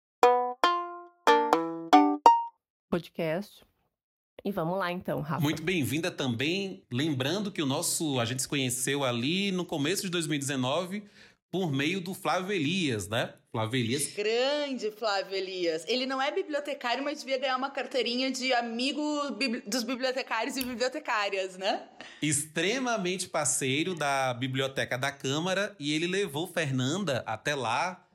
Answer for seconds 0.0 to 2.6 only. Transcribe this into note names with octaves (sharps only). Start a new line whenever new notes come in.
B3
F4
A#3 D4
E3
D4 G4 F#5
A#5